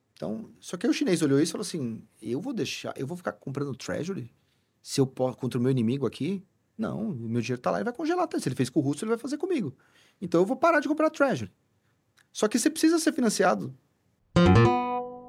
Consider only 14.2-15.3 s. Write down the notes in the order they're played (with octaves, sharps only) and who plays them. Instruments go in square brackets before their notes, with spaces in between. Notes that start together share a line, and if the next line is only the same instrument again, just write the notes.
[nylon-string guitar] F3
F#2
A#2
B3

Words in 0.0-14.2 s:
Então, só que o chinês olhou isso e falou assim: eu vou deixar, eu vou ficar comprando treasury se eu posso contra o meu inimigo aqui? Não, o meu dinheiro tá lá e vai congelar. Se ele fez com o russo, ele vai fazer comigo. Então eu vou parar de comprar treasury. Só que você precisa ser financiado.